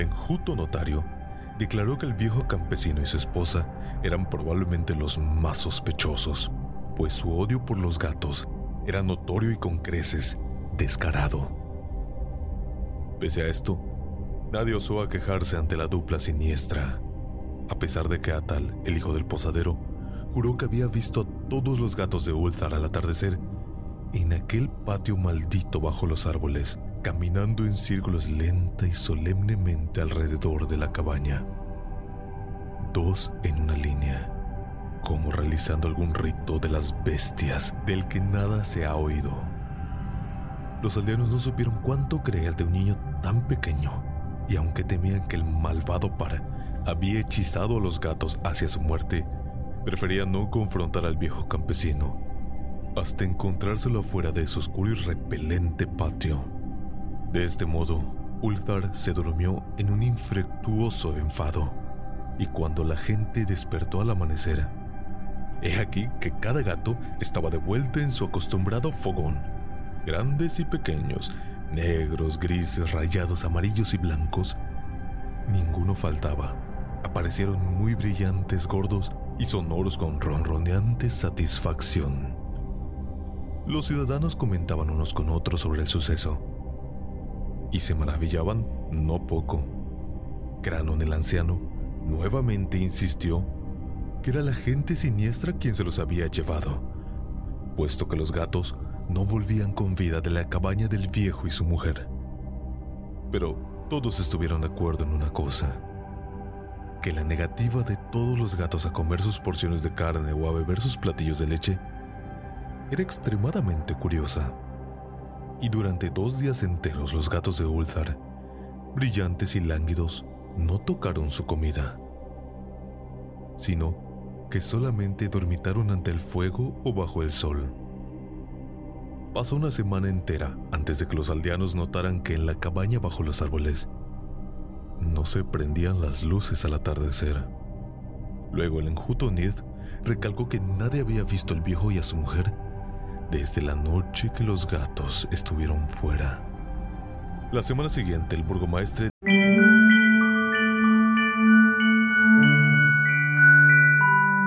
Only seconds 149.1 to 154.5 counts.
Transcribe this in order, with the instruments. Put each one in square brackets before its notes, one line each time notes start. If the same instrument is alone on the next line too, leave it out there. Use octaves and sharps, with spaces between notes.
[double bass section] G3 [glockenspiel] B6 D7 G7
[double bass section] A3 [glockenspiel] F#6
[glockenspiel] B6 D7 G7
D6
A6 D7 F#7
[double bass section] A3 [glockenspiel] D6
[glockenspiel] A6 D7 F#7
F#6
C#7 F#7
[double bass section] A3 [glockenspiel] F#6
[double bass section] D3 [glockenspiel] C#7 F#7
[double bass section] D3 [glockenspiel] F#6
[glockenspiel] B6 D7
F#6
B6 D7
[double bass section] G3 [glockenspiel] B5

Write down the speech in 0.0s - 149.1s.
enjuto notario, declaró que el viejo campesino y su esposa eran probablemente los más sospechosos, pues su odio por los gatos era notorio y con creces descarado. Pese a esto, nadie osó a quejarse ante la dupla siniestra, a pesar de que Atal, el hijo del posadero, juró que había visto a todos los gatos de Ulthar al atardecer en aquel patio maldito bajo los árboles, caminando en círculos lenta y solemnemente alrededor de la cabaña. Dos en una línea, como realizando algún rito de las bestias del que nada se ha oído. Los aldeanos no supieron cuánto creer de un niño tan pequeño, y aunque temían que el malvado par había hechizado a los gatos hacia su muerte, preferían no confrontar al viejo campesino, hasta encontrárselo afuera de su oscuro y repelente patio. De este modo, Ulthar se durmió en un infructuoso enfado, y cuando la gente despertó al amanecer, he aquí que cada gato estaba de vuelta en su acostumbrado fogón, grandes y pequeños, negros, grises, rayados, amarillos y blancos, ninguno faltaba. Aparecieron muy brillantes, gordos y sonoros con ronroneante satisfacción. Los ciudadanos comentaban unos con otros sobre el suceso y se maravillaban no poco. Cranon el anciano nuevamente insistió que era la gente siniestra quien se los había llevado, puesto que los gatos no volvían con vida de la cabaña del viejo y su mujer. Pero todos estuvieron de acuerdo en una cosa, que la negativa de todos los gatos a comer sus porciones de carne o a beber sus platillos de leche era extremadamente curiosa y durante dos días enteros los gatos de Ulthar, brillantes y lánguidos, no tocaron su comida, sino que solamente dormitaron ante el fuego o bajo el sol. Pasó una semana entera antes de que los aldeanos notaran que en la cabaña bajo los árboles no se prendían las luces al atardecer. Luego el enjuto Nid recalcó que nadie había visto al viejo y a su mujer desde la noche que los gatos estuvieron fuera. La semana siguiente, el burgomaestre